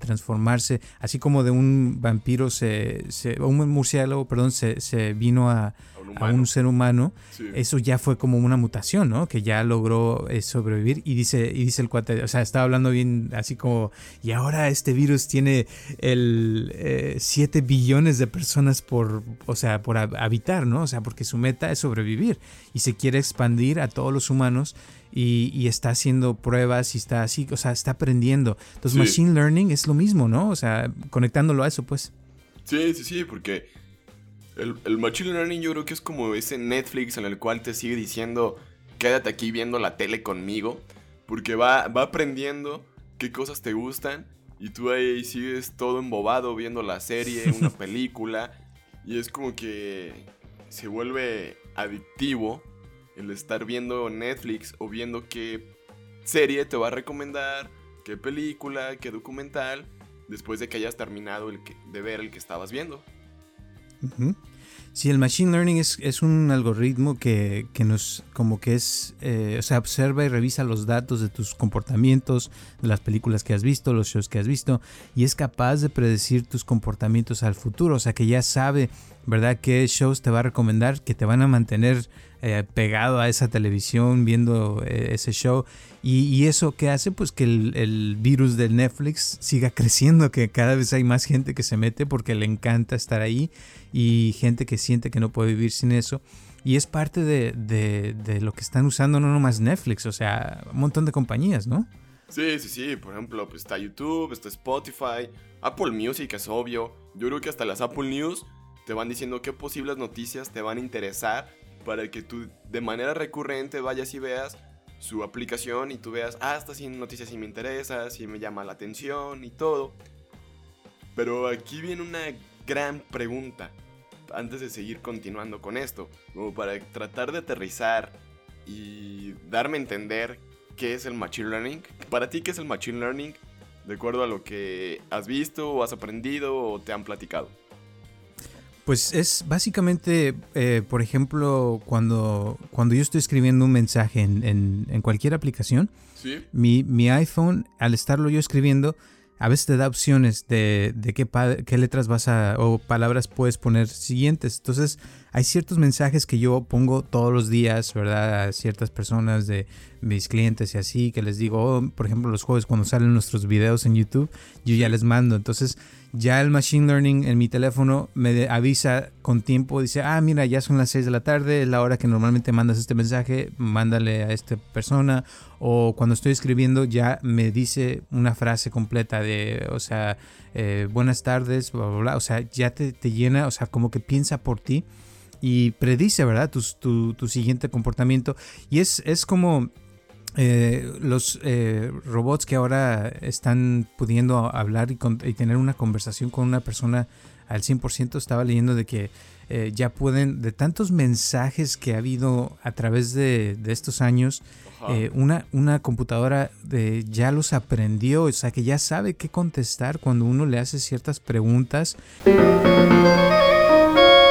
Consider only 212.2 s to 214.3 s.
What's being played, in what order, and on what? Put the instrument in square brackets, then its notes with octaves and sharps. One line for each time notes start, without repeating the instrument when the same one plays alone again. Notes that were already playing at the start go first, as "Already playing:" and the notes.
[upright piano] G3
[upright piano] F3 [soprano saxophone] D#5
[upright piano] F3 [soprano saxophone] C#5
[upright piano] F3
[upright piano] F3 [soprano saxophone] C5
[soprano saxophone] C5
C#5
D#5
C#5
D#5
[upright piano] D#4
[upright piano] F4 [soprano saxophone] C#5